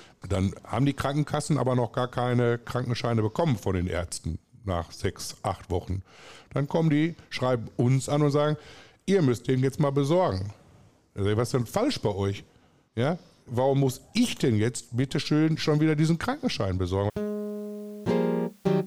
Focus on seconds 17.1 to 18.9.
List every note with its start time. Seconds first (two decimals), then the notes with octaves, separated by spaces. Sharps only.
17.16 G#3
18.06 F3 G3 A#3 B3 G#4 C5
18.65 D#3 F#3 G3 G4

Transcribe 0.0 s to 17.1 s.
Dann haben die Krankenkassen aber noch gar keine Krankenscheine bekommen von den Ärzten nach sechs, acht Wochen. Dann kommen die, schreiben uns an und sagen, ihr müsst den jetzt mal besorgen. Also, was ist denn falsch bei euch? Ja? Warum muss ich denn jetzt bitteschön schon wieder diesen Krankenschein besorgen?